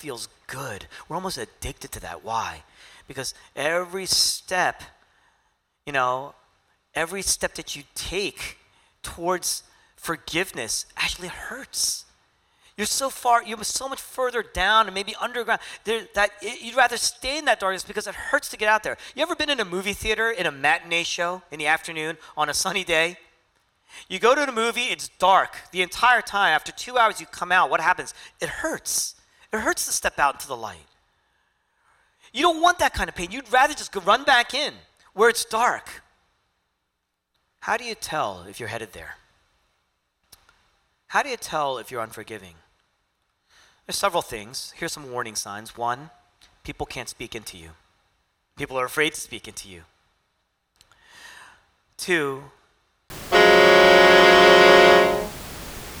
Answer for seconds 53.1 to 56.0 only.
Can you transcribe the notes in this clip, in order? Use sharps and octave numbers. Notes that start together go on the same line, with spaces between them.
C#3 F3 F#3 G#3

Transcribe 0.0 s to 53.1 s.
feels good. We're almost addicted to that. Why? Because every step, you know, every step that you take towards forgiveness actually hurts. You're so far, you're so much further down and maybe underground there, that you'd rather stay in that darkness because it hurts to get out there. You ever been in a movie theater in a matinee show in the afternoon on a sunny day? You go to the movie, it's dark the entire time. After two hours, you come out. What happens? It hurts. It hurts to step out into the light. You don't want that kind of pain. You'd rather just go run back in where it's dark. How do you tell if you're headed there? How do you tell if you're unforgiving? There's several things. Here's some warning signs. One, people can't speak into you. People are afraid to speak into you. Two,